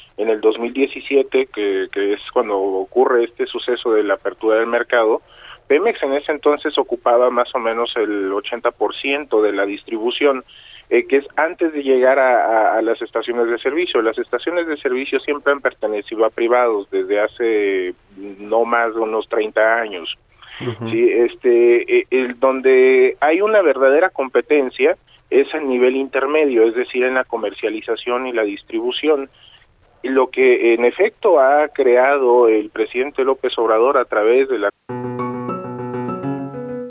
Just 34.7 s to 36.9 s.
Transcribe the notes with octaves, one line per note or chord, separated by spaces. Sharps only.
B2
B2
B2 C#6
B2
F#3 E6
B2
B2
B2
F#3 E6
C#3
C#3
B3
B3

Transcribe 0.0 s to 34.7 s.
en el 2017, que, que es cuando ocurre este suceso de la apertura del mercado, Pemex en ese entonces ocupaba más o menos el 80% de la distribución, eh, que es antes de llegar a, a- a las estaciones de servicio. Las estaciones de servicio siempre han pertenecido a privados desde hace no más de unos 30 años. Sí, este, eh, el, donde hay una verdadera competencia es a nivel intermedio, es decir, en la comercialización y la distribución. Lo que en efecto ha creado el presidente López Obrador a través de la